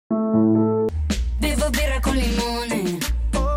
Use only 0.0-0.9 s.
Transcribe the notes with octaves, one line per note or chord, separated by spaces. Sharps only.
A3
A2
A4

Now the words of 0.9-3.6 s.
Bevo birra con limone.